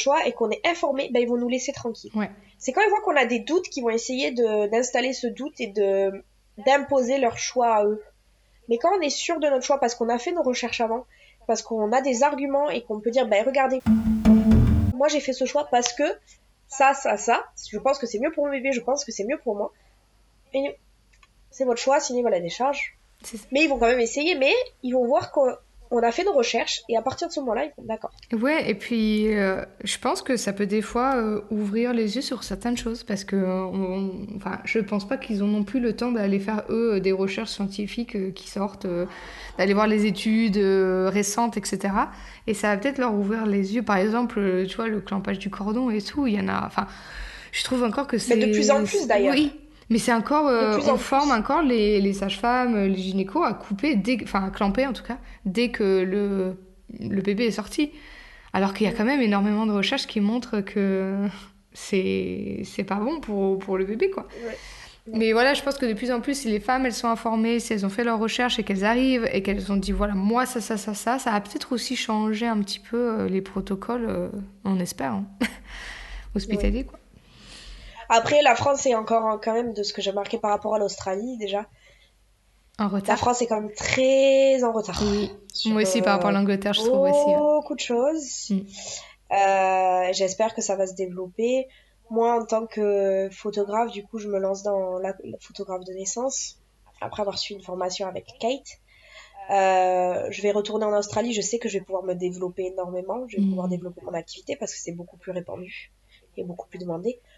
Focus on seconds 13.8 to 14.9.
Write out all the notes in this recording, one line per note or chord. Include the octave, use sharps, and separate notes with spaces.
A3
D#4
A3
D#1
G2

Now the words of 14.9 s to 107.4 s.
moi j'ai fait ce choix parce que ça, ça, ça, je pense que c'est mieux pour mon bébé, je pense que c'est mieux pour moi. Et c'est votre choix, signez-moi la décharge. Mais ils vont quand même essayer, mais ils vont voir qu'on on a fait nos recherches et à partir de ce moment-là, ils font d'accord. Ouais, et puis euh, je pense que ça peut des fois euh, ouvrir les yeux sur certaines choses parce que on, enfin, je pense pas qu'ils ont non plus le temps d'aller faire eux des recherches scientifiques euh, qui sortent, d'aller voir les études récentes, etc. Et ça va peut-être leur ouvrir les yeux. Par exemple, tu vois, le clampage du cordon et tout, il y en a. Enfin, je trouve encore que c'est. Mais de plus en plus d'ailleurs. Oui, mais c'est encore, euh, on forme encore les, les sages-femmes, les gynécos à couper, dès, enfin à clamper en tout cas, dès que le, le bébé est sorti. Alors qu'il y a quand même énormément de recherches qui montrent que c'est c'est pas bon pour, pour le bébé quoi. Mais voilà, je pense que de plus en plus, si les femmes elles sont informées, si elles ont fait leurs recherches et qu'elles arrivent et qu'elles ont dit voilà moi ça ça ça ça, ça a peut-être aussi changé un petit peu euh, les protocoles, euh, on espère, hein. hospitaliers quoi. Après, la France est encore quand même de ce que j'ai marqué par rapport à l'Australie déjà. En retard. La France est quand même très en retard. Oui. Moi aussi, par rapport à l'Angleterre, je trouve aussi. Hein. Beaucoup de choses. Mm. Euh, j'espère que ça va se développer. Moi, en tant que photographe, du coup, je me lance dans la, photographe de naissance. Après avoir suivi une formation avec Kate. Euh, je vais retourner en Australie. Je sais que je vais pouvoir me développer énormément. Je vais pouvoir mm. développer mon activité parce que c'est beaucoup plus répandu et beaucoup plus demandé.